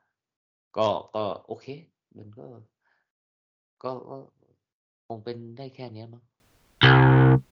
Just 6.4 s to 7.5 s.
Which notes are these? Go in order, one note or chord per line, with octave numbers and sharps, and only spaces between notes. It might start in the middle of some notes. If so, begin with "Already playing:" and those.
C2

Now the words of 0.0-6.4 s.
ก็ก็โอเคมันก็ก็ก็คงเป็นได้แค่เนี้ยมั้ง